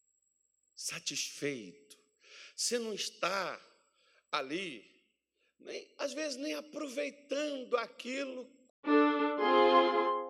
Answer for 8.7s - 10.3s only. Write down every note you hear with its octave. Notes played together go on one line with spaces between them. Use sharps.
D4 A4
C4 F4 G#4 C6